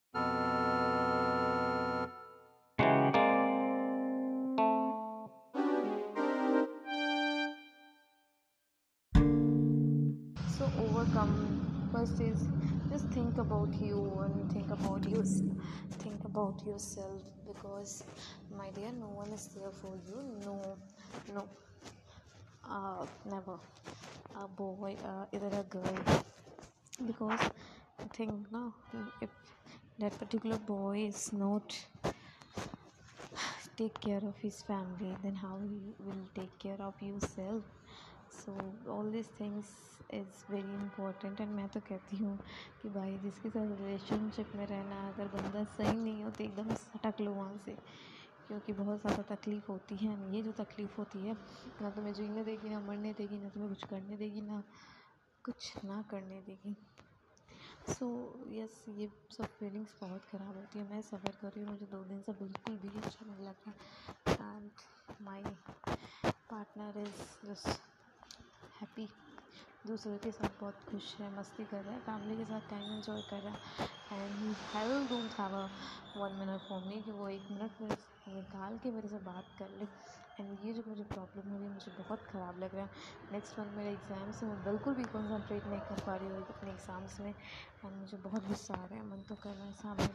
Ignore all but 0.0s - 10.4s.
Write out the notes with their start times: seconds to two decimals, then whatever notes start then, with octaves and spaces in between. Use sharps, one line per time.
0.15 F2 B2 B3 A4 F6
2.79 C#3 E3 F#3 G#3 F#4 G4
3.14 G#3 A#3 C4 D5 D6
4.58 A3
5.53 B3 C#4 D4 F#4 G4
5.83 G#3
6.15 C4 D4 D#4 G4 A#4 C5
6.86 D4 G5
9.15 D3 A#3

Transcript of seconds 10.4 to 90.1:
so overcome first is just think about you and think about you think about yourself because my dear no one is there for you. No no uh, never. A boy uh, either a girl. Because I think no if that particular boy is not take care of his family then how he will take care of yourself so all this things is very important and मैं तो कहती हूँ कि भाई जिसके साथ relationship में रहना अगर बंदा सही नहीं हो तो एकदम सटक लो वहाँ से क्योंकि बहुत ज़्यादा तकलीफ़ होती है। ये जो तकलीफ़ होती है ना तुम्हें जीने देगी ना मरने देगी ना तुम्हें कुछ करने देगी ना कुछ ना करने देगी। सो so, यस yes, ये सब फीलिंग्स बहुत ख़राब होती है। मैं सफ़र कर रही हूँ मुझे दो दिन से बिल्कुल भी अच्छा नहीं लग रहा। And my partner is just happy. दूसरों के साथ बहुत खुश है, मस्ती कर रहा है, फैमिली के साथ टाइम एंजॉय कर रहा है। And he he'll don't have a one minute for me कि वो एक मिनट मेरे निकाल के मेरे से बात कर ले। एंड ये जो मुझे प्रॉब्लम हो रही है मुझे बहुत ख़राब लग रहा है। नेक्स्ट मंथ मेरे एग्ज़ाम्स है मैं बिल्कुल भी कॉन्सेंट्रेट नहीं कर पा रही हूँ अपने एग्ज़ाम्स में। एंड मुझे बहुत गुस्सा आ रहा है, मन तो कर रहा है, सामने